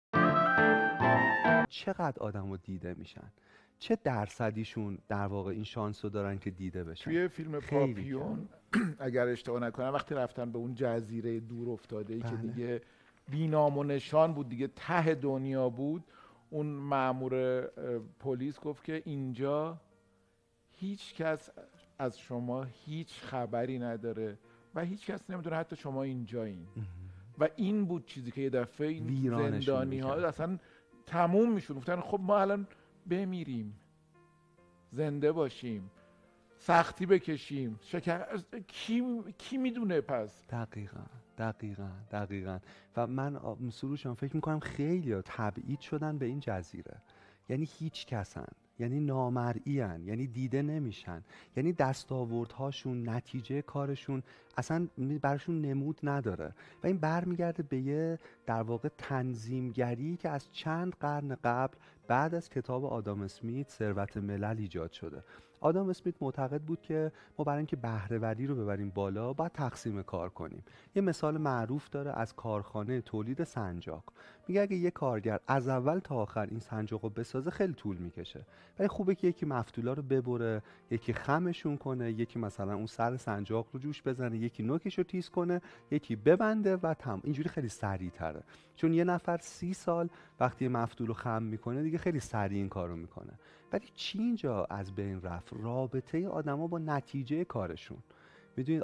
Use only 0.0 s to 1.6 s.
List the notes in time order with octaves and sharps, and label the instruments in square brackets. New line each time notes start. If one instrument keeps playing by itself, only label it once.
[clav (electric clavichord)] D3 F3 A3 [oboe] G4
[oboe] E5
E5
G5
[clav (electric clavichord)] E3 A3 D4
[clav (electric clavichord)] A#2 G3 C4 E4 [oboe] A5
[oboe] A#5
A5
[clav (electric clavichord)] E3 A#3 E4 [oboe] G5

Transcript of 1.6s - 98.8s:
چقدر آدم رو دیده میشن؟ چه درصدیشون در واقع این شانس رو دارن که دیده بشن؟ توی فیلم پاپیون اگر اشتباه نکنم وقتی رفتن به اون جزیره دور افتاده ای که بله. دیگه بینام و نشان بود دیگه ته دنیا بود. اون مامور پلیس گفت که اینجا هیچ کس از شما هیچ خبری نداره و هیچ کس نمی‌دونه حتی شما اینجایین. و این بود چیزی که یه دفعه این زندانی ها اصلا تموم میشون گفتن خب ما الان بمیریم. زنده باشیم. سختی بکشیم. شکر کی کی می‌دونه پس؟ دقیقا. دقیقا دقیقا. و من سروشان فکر می‌کنم خیلی تبعید شدن به این جزیره. یعنی هیچ کسن یعنی نامرئی یعنی دیده نمیشن. یعنی دستاوردهاشون نتیجه کارشون اصلا براشون نمود نداره. و این برمیگرده به یه در واقع تنظیمگری که از چند قرن قبل بعد از کتاب آدام اسمیت ثروت ملل ایجاد شده. آدام اسمیت معتقد بود که ما برای اینکه بهرهوری رو ببریم بالا باید تقسیم کار کنیم. یه مثال معروف داره از کارخانه تولید سنجاق. میگه اگه یه کارگر از اول تا آخر این سنجاق رو بسازه خیلی طول می‌کشه. ولی خوبه که یکی مفتولا رو ببره یکی خمشون کنه یکی مثلا اون سر سنجاق رو جوش بزنه یکی نوکش رو تیز کنه یکی ببنده و تم اینجوری خیلی سریع تره. چون یه نفر سی سال وقتی مفتول رو خم می‌کنه دیگه خیلی سریع این کارو می‌کنه. ولی چی اینجا از بین رفت؟ رابطه آدما با نتیجه کارشون. می‌دونید